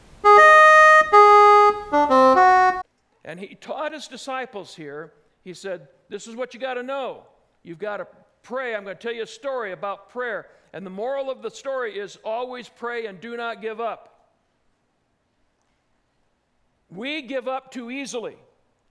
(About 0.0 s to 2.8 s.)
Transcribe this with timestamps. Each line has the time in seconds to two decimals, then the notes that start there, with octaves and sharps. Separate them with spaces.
0.24 G#4
0.38 D#5
1.13 G#4
1.93 D4
2.10 C4
2.36 F#4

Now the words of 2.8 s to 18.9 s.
And he taught his disciples here, he said, This is what you got to know. You've got to pray. I'm going to tell you a story about prayer. And the moral of the story is always pray and do not give up. We give up too easily,